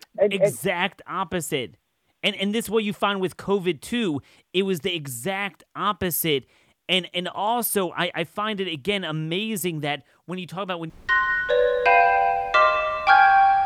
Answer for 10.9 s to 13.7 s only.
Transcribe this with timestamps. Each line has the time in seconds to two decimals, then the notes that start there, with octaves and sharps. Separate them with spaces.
11.09 C6 F#6 A#6
11.49 B4 C#5 D5
11.86 F5 G5 B5 G6 D#7 E7
12.54 D#5 C6 D6 F6 B6 E7
13.07 G5 G#5 C#6 F6 G6 G#6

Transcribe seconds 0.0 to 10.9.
And, exact and, opposite. And and this is what you find with COVID too. It was the exact opposite. And and also I, I find it again amazing that when you talk about when